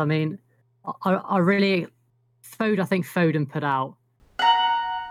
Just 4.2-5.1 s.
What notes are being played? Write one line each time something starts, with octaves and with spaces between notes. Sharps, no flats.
F#5 A#5